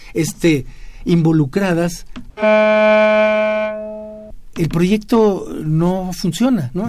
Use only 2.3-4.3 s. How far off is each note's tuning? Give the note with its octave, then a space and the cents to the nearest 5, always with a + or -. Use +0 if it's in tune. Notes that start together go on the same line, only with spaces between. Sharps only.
A3 -45